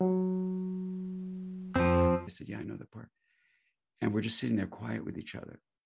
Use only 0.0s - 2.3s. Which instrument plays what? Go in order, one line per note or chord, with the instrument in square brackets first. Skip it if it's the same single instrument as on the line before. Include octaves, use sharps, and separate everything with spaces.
[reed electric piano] F#3
[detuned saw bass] F2 [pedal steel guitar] F3 C4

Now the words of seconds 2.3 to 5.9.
said, Yeah, I know that part. And we're just sitting there quiet with each other.